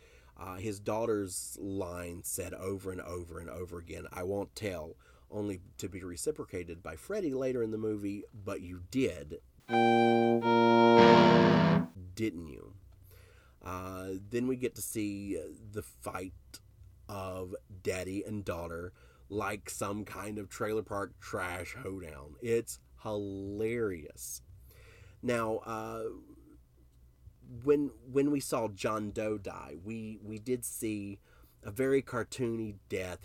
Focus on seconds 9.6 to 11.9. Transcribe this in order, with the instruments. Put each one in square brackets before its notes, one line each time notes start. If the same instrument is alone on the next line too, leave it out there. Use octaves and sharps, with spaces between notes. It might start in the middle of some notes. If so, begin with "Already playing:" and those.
[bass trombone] A#2 [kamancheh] G5
[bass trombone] A#2 [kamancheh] A#4
[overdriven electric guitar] E2 G2